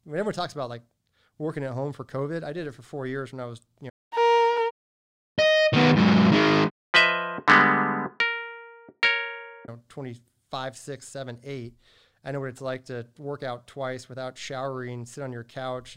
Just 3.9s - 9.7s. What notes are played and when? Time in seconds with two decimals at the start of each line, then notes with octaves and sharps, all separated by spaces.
4.14 A#4
5.39 D#5
5.74 D#3 B3
5.96 G#2 F#3
6.32 D#3 G#3
6.94 F3 B4 D#5 E5
7.48 D3 G3 G#3 B3
8.20 A#4
9.03 A#4 C#5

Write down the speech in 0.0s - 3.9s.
When everyone talks about like working at home for COVID, I did it for four years when I was you